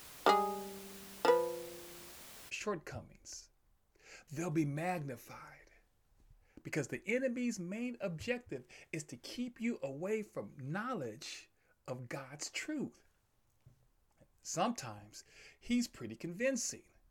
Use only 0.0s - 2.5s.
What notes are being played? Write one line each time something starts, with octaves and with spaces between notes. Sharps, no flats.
G3 G#3 G#4
F3 B4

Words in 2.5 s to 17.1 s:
shortcomings, they'll be magnified. Because the enemy's main objective is to keep you away from knowledge of God's truth. Sometimes he's pretty convincing.